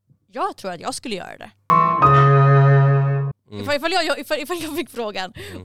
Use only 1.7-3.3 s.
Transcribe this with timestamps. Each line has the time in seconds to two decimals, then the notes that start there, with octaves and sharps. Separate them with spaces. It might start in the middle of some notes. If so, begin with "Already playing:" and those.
Already playing: E3 C6 C#6
2.02 C#3 D#6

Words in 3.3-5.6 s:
Mm. Ifall, ifall, jag, ifall, ifall jag fick frågan mm.